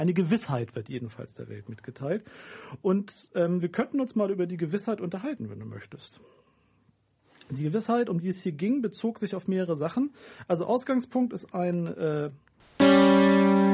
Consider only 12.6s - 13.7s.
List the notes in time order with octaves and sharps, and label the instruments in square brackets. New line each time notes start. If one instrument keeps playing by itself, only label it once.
[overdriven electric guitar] G3 [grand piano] C#4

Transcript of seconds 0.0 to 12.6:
Eine Gewissheit wird jedenfalls der Welt mitgeteilt. Und ähm, wir könnten uns mal über die Gewissheit unterhalten, wenn du möchtest. Die Gewissheit, um die es hier ging, bezog sich auf mehrere Sachen. Also Ausgangspunkt ist ein äh,